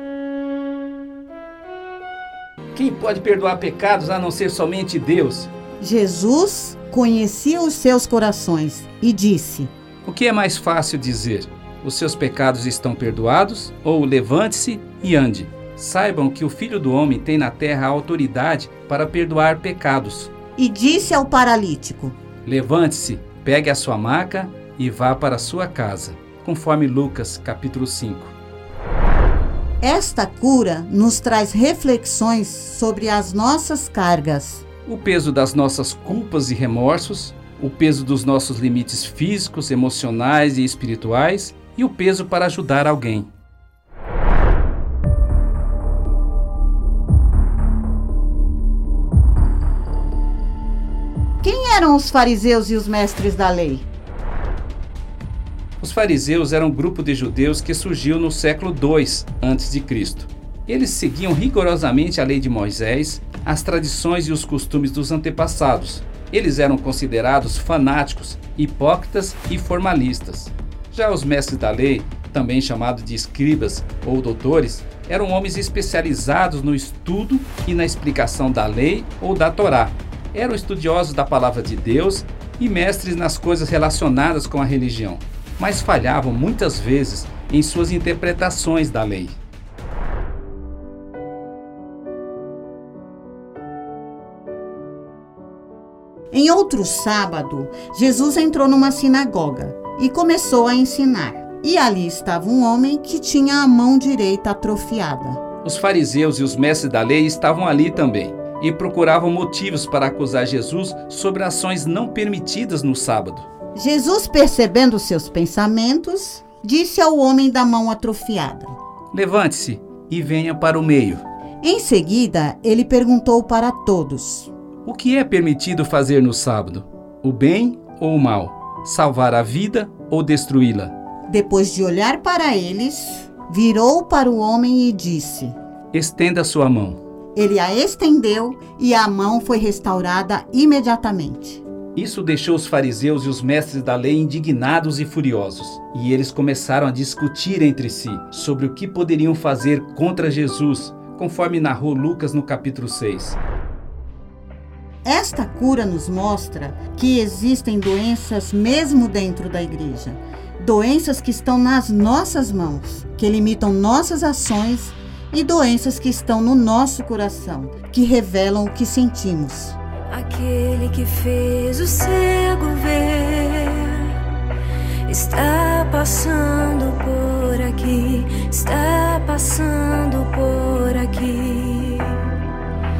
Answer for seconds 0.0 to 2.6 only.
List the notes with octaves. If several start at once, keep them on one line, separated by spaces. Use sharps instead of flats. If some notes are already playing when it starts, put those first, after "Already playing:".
Already playing: C#4
E4
F#4
F#5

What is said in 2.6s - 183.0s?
Quem pode perdoar pecados a não ser somente Deus? Jesus conhecia os seus corações e disse: O que é mais fácil dizer? Os seus pecados estão perdoados? Ou levante-se e ande? Saibam que o Filho do Homem tem na terra a autoridade para perdoar pecados. E disse ao paralítico: Levante-se, pegue a sua maca e vá para a sua casa, conforme Lucas capítulo 5. Esta cura nos traz reflexões sobre as nossas cargas. O peso das nossas culpas e remorsos, o peso dos nossos limites físicos, emocionais e espirituais e o peso para ajudar alguém. Quem eram os fariseus e os mestres da lei? Os fariseus eram um grupo de judeus que surgiu no século II a.C. Eles seguiam rigorosamente a lei de Moisés, as tradições e os costumes dos antepassados. Eles eram considerados fanáticos, hipócritas e formalistas. Já os mestres da lei, também chamados de escribas ou doutores, eram homens especializados no estudo e na explicação da lei ou da Torá. Eram estudiosos da palavra de Deus e mestres nas coisas relacionadas com a religião, mas falhavam muitas vezes em suas interpretações da lei. Em outro sábado, Jesus entrou numa sinagoga e começou a ensinar. E ali estava um homem que tinha a mão direita atrofiada. Os fariseus e os mestres da lei estavam ali também e procuravam motivos para acusar Jesus sobre ações não permitidas no sábado. Jesus, percebendo seus pensamentos, disse ao homem da mão atrofiada: Levante-se e venha para o meio. Em seguida, ele perguntou para todos: O que é permitido fazer no sábado? O bem ou o mal? Salvar a vida ou destruí-la? Depois de olhar para eles, virou para o homem e disse: Estenda sua mão. Ele a estendeu e a mão foi restaurada imediatamente. Isso deixou os fariseus e os mestres da lei indignados e furiosos, e eles começaram a discutir entre si sobre o que poderiam fazer contra Jesus, conforme narrou Lucas no capítulo 6. Esta cura nos mostra que existem doenças mesmo dentro da igreja. Doenças que estão nas nossas mãos, que limitam nossas ações e doenças que estão no nosso coração, que revelam o que sentimos. Aquele que fez o cego ver está passando por aqui, está passando por aqui.